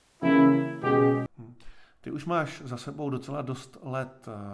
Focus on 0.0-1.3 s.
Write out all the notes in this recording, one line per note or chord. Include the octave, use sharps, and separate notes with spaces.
C#3 E3 A#3 C#4 E4
B2 G#3 C#4 G4 G#4